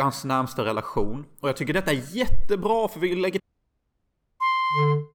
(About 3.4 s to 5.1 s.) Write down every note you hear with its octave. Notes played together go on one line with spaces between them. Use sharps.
C6
D3